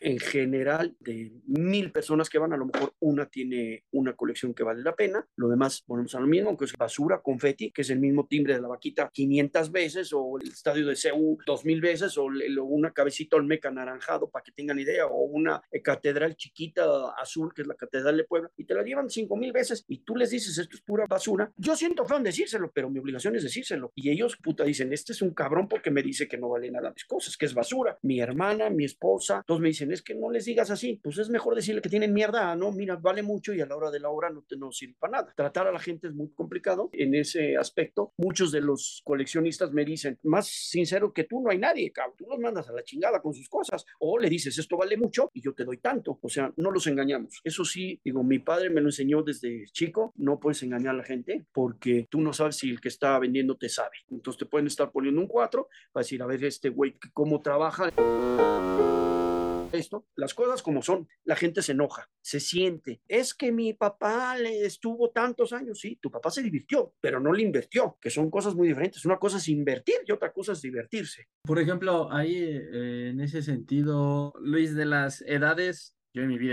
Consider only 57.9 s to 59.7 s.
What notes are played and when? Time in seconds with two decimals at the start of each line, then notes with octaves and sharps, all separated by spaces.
57.97 A#2 A#4
58.18 B2
58.38 G#2 A#4
58.59 F#2
58.78 F2 G#4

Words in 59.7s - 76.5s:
esto? Las cosas como son. La gente se enoja, se siente. Es que mi papá le estuvo tantos años. Sí, tu papá se divirtió, pero no le invirtió, que son cosas muy diferentes. Una cosa es invertir y otra cosa es divertirse. Por ejemplo, ahí eh, en ese sentido, Luis, de las edades, yo en mi vida